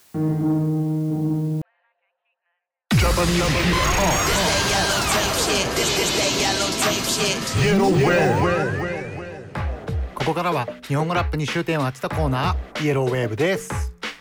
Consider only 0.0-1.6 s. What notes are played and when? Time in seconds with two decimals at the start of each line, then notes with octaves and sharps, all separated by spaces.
0.14 D#3
0.27 D3
0.41 D#3
1.10 D3
1.15 D#3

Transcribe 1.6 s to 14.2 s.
ここからは日本語ラップに焦点を当てたコーナー Yellow Wave です。